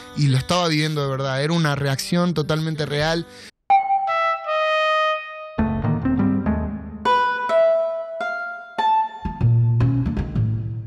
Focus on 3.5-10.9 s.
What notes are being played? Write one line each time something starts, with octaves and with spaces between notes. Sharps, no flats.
G5
E5
D#5
F#1 C#2 A3
A2 D3 D#3 A#3
E1 C4
G#2 G3 C4
D#2 G#3 A3
B4
E5
F5
A5
B3
A#2
B2 C#4
A#3 D4
D3 D#3
A2